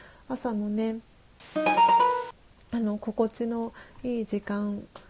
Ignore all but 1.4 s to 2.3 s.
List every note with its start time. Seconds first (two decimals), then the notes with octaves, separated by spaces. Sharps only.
1.56 D#4
1.66 G#5
1.76 A#4 A#5
1.88 A#5
2.00 B4 B5